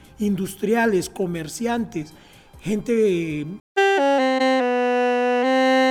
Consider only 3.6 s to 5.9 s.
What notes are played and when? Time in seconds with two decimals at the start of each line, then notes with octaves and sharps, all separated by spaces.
3.77 G4
3.99 C#4
4.19 C4
4.40 C4
4.61 B3
5.43 C4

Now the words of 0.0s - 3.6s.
industriales, comerciantes, gente